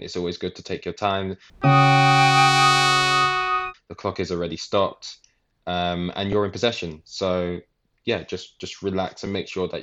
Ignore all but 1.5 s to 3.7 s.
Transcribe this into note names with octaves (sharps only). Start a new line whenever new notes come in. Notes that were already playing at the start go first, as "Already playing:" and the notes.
C#3 F#4 G5 D#6